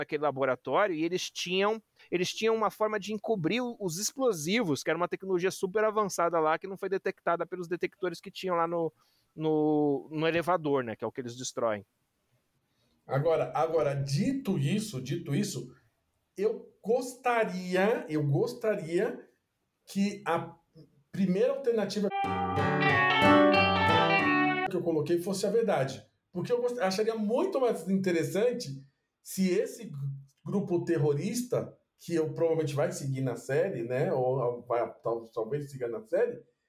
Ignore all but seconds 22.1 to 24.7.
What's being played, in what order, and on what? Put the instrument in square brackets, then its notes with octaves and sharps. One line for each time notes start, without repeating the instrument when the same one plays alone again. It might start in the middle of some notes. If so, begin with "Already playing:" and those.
Already playing: [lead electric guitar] G4
[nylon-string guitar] F#2
D3 F#3 C#4
[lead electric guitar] G4
[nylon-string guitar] C#3 [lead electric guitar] F#4
[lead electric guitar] A4
[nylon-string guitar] G3 D4 F#4
[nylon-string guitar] F#2 [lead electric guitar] G4
[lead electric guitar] A4
[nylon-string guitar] E3 G3 [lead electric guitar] A4
[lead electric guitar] G4
G4
[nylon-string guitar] D2 [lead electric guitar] F#4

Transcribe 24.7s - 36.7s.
que eu coloquei fosse a verdade. Porque eu acharia muito mais interessante se esse grupo terrorista, que eu provavelmente vai seguir na série, né? Ou vai, talvez siga na série,